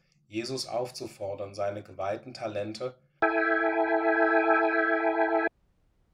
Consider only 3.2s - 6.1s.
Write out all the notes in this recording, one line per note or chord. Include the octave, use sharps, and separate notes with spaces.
E4 A4 E5 G5 G#5